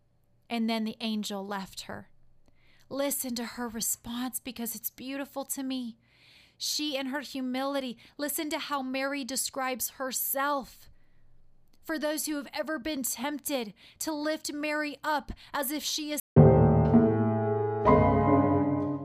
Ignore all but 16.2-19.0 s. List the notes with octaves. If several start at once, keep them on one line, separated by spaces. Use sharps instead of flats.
D#1 A2 G4 C5
A2 G#4
C2 G2 C#3 A3 B3 D#5 B5 C6
D4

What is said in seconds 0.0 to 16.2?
And then the angel left her. Listen to her response because it's beautiful to me. She, in her humility, listen to how Mary describes herself. For those who have ever been tempted to lift Mary up as if she is